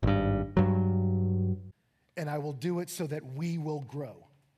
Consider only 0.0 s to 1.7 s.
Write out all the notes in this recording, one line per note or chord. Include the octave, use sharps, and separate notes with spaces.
G#1 G2
G2 F#3